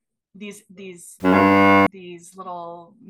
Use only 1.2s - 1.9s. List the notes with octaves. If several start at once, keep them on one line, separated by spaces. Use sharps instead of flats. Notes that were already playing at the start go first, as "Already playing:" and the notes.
F#2
G2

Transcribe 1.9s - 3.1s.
these little